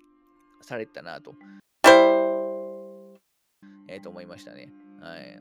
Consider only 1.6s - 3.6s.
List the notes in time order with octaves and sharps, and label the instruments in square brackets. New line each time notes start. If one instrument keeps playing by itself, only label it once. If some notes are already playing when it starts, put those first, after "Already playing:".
[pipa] G3 E4 C5